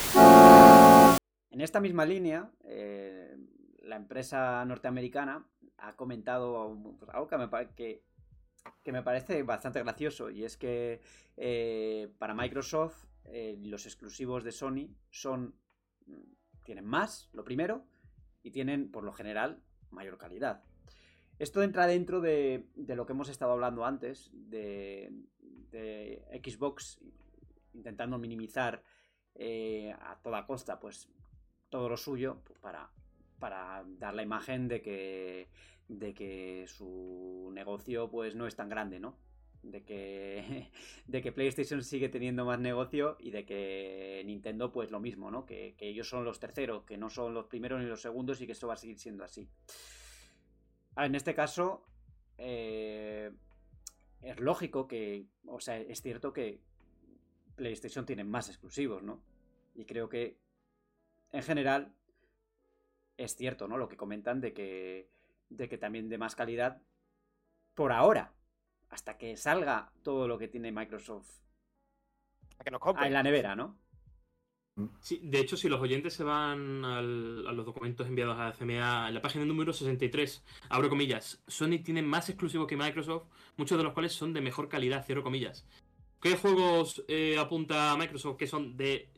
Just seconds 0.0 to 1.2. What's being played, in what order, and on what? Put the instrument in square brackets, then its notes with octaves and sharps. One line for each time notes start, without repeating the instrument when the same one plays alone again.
[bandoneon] A#2 F3 A3 C#4 F#4